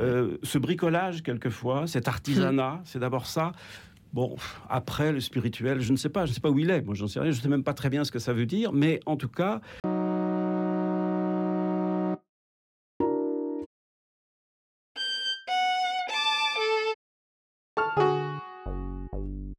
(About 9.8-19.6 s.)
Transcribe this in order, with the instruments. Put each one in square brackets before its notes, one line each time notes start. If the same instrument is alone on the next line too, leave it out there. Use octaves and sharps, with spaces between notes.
[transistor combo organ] F#3 D#4
[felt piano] D4 E4 F#4 A#4 A#5
[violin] G6
F#5
A5 D6
A4
[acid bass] A4 [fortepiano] A5 C#6 F6
[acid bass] D3 [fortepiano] F#4 G#4
[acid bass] F#1
G1